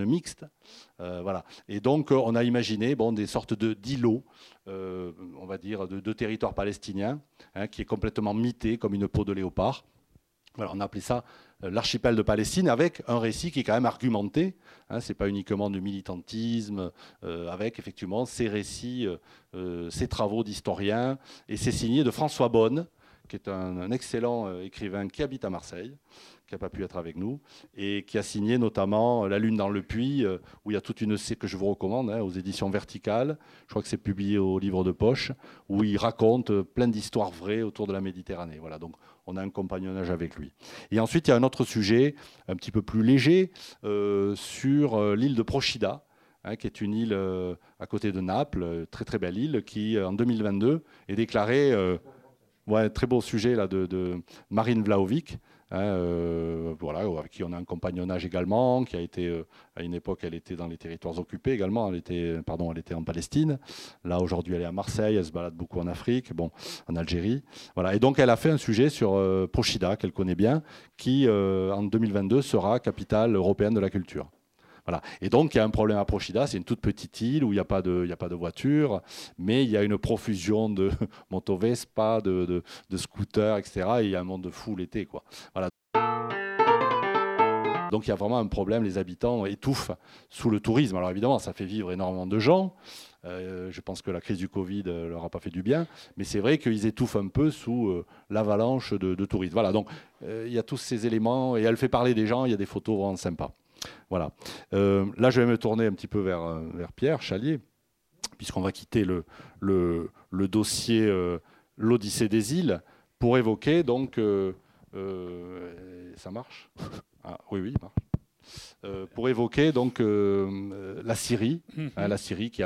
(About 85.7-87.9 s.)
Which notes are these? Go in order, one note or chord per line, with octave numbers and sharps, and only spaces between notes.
A#2 A4
G3
A4
A#2 A#4
C5
B4
G3
A4
A2 A4
G#4
F3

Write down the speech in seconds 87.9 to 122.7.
Donc, il y a vraiment un problème, les habitants étouffent sous le tourisme. Alors, évidemment, ça fait vivre énormément de gens. Euh, je pense que la crise du Covid euh, leur a pas fait du bien, mais c'est vrai qu'ils étouffent un peu sous euh, l'avalanche de, de, touristes. Voilà, donc il y a tous ces éléments et elle fait parler des gens. Il y a des photos vraiment sympas. Voilà. Euh, là, je vais me tourner un petit peu vers, euh, Pierre Chalier, puisqu'on va quitter le, dossier euh, L'Odyssée des îles pour évoquer donc. ça marche? Ah, Oui, oui, marche. Euh, pour évoquer donc euh, la Syrie, mhm. hein, la Syrie qui a